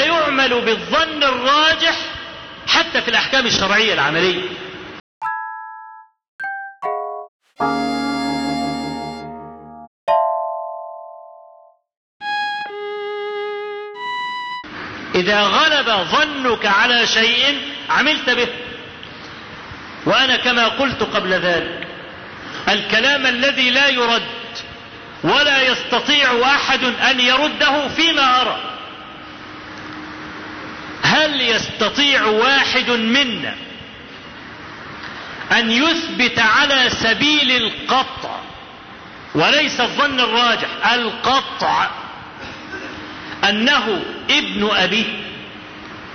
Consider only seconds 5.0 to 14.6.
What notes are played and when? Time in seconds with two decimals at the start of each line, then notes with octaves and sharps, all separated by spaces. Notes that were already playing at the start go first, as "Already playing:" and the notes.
5.22 A5 B5 E6 G#6
6.40 G5 G6
6.82 G#4 D#5 F5 F#5 B5 C#6
7.60 D#2 A#3 C#4 G#4 F5
10.08 D5 E5 F5 A5 C6
12.23 G#5
12.71 G#4
13.98 B5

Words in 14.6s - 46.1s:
إذا غلب ظنك على شيء عملت به. وأنا كما قلت قبل ذلك الكلام الذي لا يرد ولا يستطيع أحد أن يرده فيما أرى. هل يستطيع واحد منا أن يثبت على سبيل القطع؟ وليس الظن الراجح القطع. أنه ابن ابيه